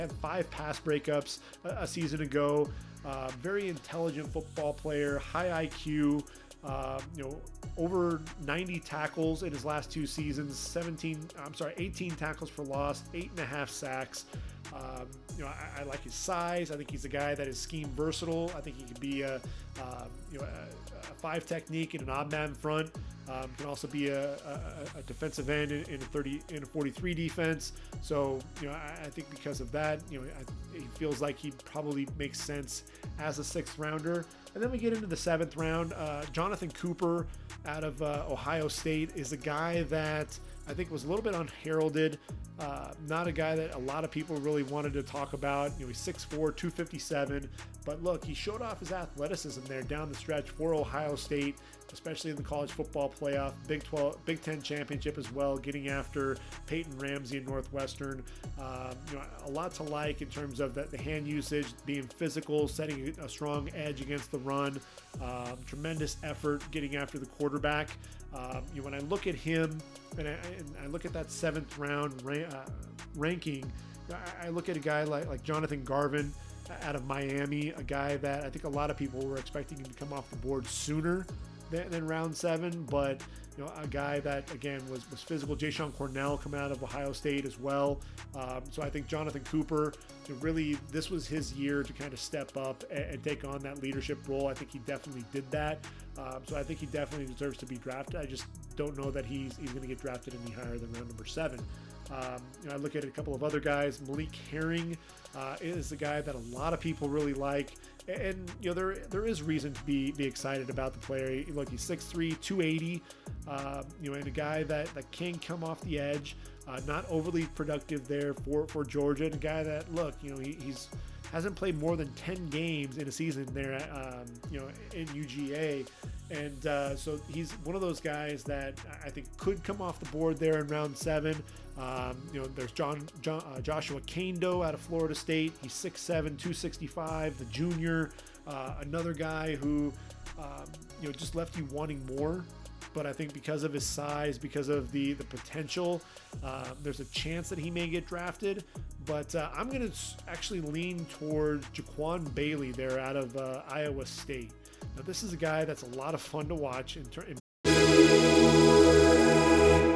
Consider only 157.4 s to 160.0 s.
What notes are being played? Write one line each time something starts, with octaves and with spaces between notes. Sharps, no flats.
D#2 E4 G#4 B4 G#6 D#7